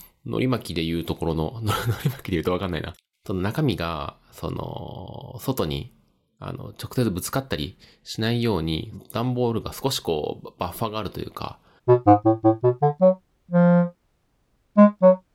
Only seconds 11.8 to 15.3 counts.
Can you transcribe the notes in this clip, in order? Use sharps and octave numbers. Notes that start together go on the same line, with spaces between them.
B2
G#2
A2
A2
B2
D3
F#3
F3
G#3
F#3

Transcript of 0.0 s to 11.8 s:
海苔巻きで言うところの、 海苔巻きで言うとわかんないな。その中身が、その、外に、あの、直接ぶつかったりしないように、段ボールが少しこう、バッファがあるというか、